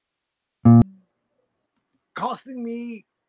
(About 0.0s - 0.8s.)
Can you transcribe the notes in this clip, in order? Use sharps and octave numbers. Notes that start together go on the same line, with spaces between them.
A#2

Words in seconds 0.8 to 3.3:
costing me